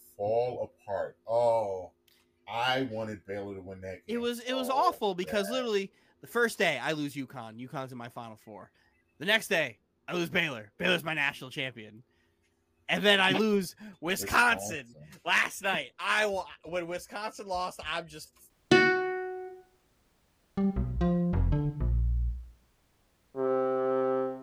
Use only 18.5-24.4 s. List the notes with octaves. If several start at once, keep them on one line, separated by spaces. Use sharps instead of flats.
F#4
G3
B1
F3
F1
D3
A#1
C3